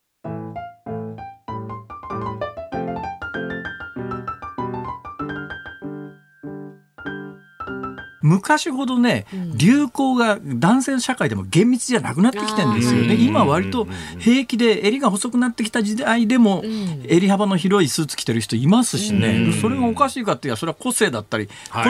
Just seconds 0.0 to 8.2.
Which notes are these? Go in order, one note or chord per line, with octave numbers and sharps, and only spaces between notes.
A2 E3 A3 E5
F5
A2 E3 A3 F5
G5
A2 G3 B5
C6
D6
C6
A2 G3 D6
C6
B5
D5
E5
C3 F3 A3 G5
F5
A5
G5
F6
C3 F3 A3 G6
A6
G6
F6
B2 G3
E6
E6
D6
B2 G3 B5
A5
C6
B5
D6
D3 G3 E6
G6
F6
G6
G6
D3 G3
D3 G3
F6
D3 G3 G6
E6
C3 G3 F6
E6
G6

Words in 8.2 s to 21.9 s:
昔ほどね、流行が男性の社会でも厳密じゃなくなってきてるんですよね。うん。今割と平気で襟が細くなってきた時代でも、襟幅の広いスーツ着てる人いますしね、それがおかしいかっていや、それは個性だったり、はい。